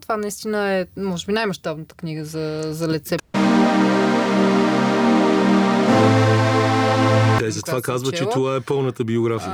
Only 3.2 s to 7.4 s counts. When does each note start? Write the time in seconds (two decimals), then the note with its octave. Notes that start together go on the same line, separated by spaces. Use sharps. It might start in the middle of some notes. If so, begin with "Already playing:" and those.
3.34 C3 G3 A#3 D#4
5.88 A2 A3 C4